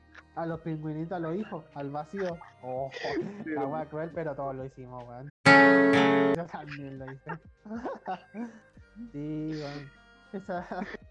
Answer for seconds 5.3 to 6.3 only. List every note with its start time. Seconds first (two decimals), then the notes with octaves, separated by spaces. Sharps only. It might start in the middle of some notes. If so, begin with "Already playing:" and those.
5.45 C#3 F#3 A3 C#4
5.93 C#3 F#3 A3